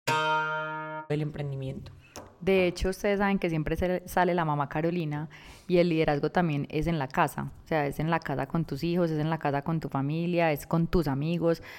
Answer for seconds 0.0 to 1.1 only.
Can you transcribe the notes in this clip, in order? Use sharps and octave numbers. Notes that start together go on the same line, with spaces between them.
D#3 D#4